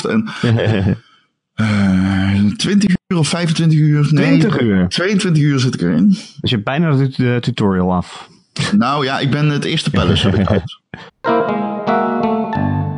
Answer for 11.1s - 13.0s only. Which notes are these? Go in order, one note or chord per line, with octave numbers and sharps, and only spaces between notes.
A#3 E4 A#4 C5
G#3
G#3 A#3 F#4 E5
A3
G1 A5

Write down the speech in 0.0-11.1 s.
En eh 20 uur of 25 uur? Nee, 20 uur. 22 uur zit ik erin. Dus je hebt bijna de, de tutorial af. Nou ja, ik ben het eerste palace heb ik uit.